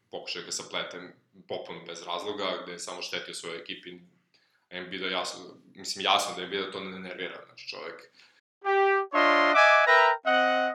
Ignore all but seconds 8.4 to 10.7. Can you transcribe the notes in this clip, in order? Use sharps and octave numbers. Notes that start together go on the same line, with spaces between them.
G4
D4 F4 C#5 D#5 E5 C6
D#5 E5 F#5 G#5 D6
A#4 B4 E5 G5 A#5
C4 D#5 F#5